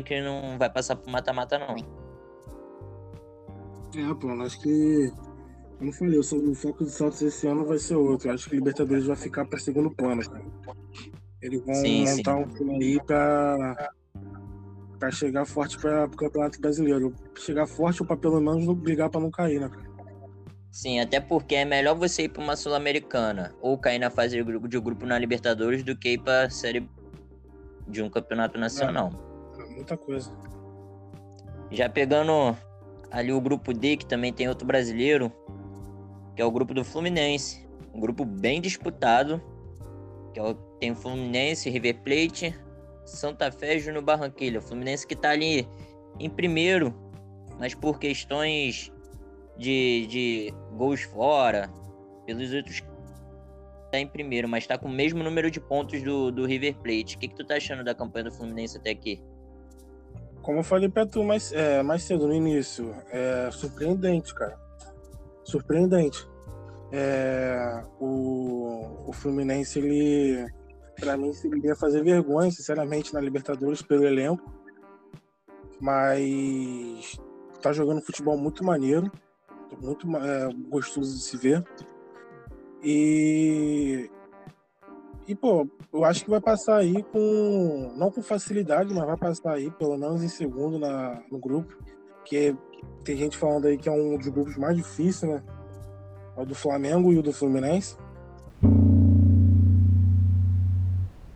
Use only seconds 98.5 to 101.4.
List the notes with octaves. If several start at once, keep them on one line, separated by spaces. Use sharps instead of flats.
F#2 A3 B3 C#4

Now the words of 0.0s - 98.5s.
que não vai passar pro mata-mata não. É, pô, acho que como eu falei, o foco do Santos esse ano vai ser outro. Eu acho que o Libertadores vai ficar para segundo plano, cara. Eles vão sim, montar sim. um filme aí para para chegar forte para o Campeonato Brasileiro. Chegar forte ou para pelo menos brigar para não cair, né, cara? Sim, até porque é melhor você ir para uma Sul-Americana ou cair na fase de grupo, de grupo na Libertadores do que ir para série de um campeonato nacional. É, muita coisa. Já pegando ali o grupo D, que também tem outro brasileiro, que é o grupo do Fluminense. Um grupo bem disputado, que é o, tem o Fluminense, River Plate, Santa Fé e Júnior Barranquilla. O Fluminense que está ali em primeiro, mas por questões de, de gols fora, pelos outros tá em primeiro, mas tá com o mesmo número de pontos do, do River Plate. O que, que tu tá achando da campanha do Fluminense até aqui? Como eu falei pra tu mais, é, mais cedo no início, é surpreendente, cara. Surpreendente. É, o, o Fluminense, ele, pra mim, iria fazer vergonha, sinceramente, na Libertadores pelo elenco. Mas tá jogando futebol muito maneiro muito é, gostoso de se ver. E, e, pô, eu acho que vai passar aí com, não com facilidade, mas vai passar aí, pelo menos em segundo na, no grupo, que tem gente falando aí que é um dos grupos mais difíceis, né? É o do Flamengo e o do Fluminense.